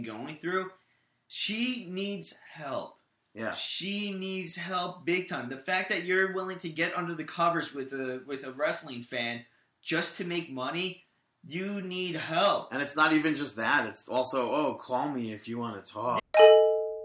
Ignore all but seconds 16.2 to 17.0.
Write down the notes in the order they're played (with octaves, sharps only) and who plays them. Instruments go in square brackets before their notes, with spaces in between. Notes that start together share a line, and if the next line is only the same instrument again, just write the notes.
[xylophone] D#5
G#5
A4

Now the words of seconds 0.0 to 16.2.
going through, she needs help. yeah, She needs help big time. The fact that you're willing to get under the covers with a with a wrestling fan just to make money, you need help. and it's not even just that. It's also oh, call me if you want to talk.